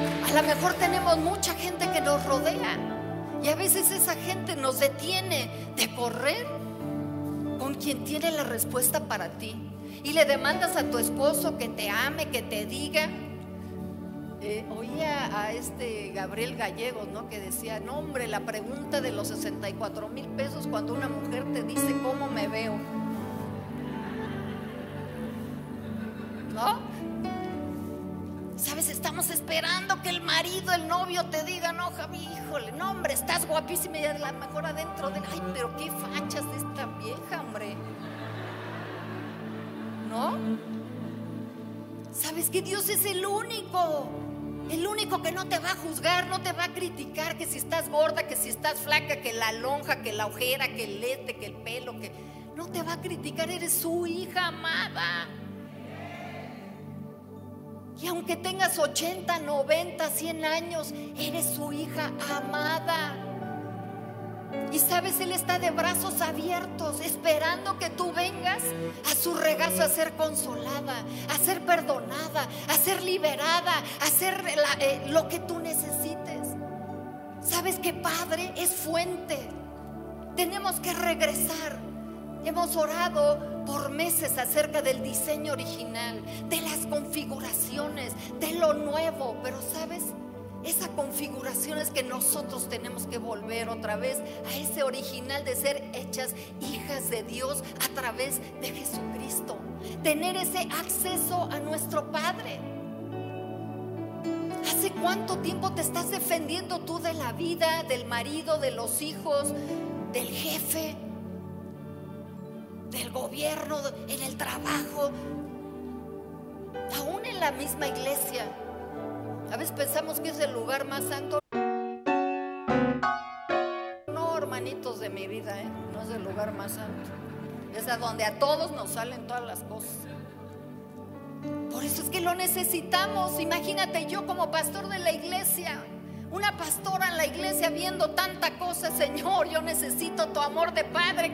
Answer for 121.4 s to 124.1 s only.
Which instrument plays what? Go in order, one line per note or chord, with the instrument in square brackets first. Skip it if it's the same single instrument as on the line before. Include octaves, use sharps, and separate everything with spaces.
[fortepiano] A#3 F#4
C#4 F#4 A5
D2 B2 B3 C4
F5 F#5 G#5 C#6 D#6 F#6
F4 C#5 D#5 F#5